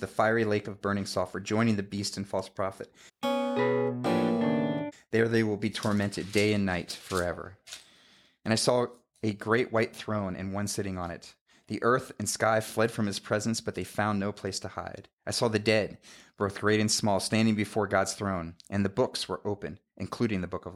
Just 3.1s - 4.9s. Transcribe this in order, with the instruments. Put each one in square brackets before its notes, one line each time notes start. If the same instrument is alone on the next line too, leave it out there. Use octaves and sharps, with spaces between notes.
[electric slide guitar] B3 [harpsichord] C#4
[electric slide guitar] B2 [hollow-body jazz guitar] G#4 B4
[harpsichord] A2 E3 [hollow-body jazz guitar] F3 [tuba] A#3 [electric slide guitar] D4 G4
[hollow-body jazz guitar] D#2 C#3 [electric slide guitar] D4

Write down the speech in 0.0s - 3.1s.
the fiery lake of burning sulfur, joining the beast and false prophet.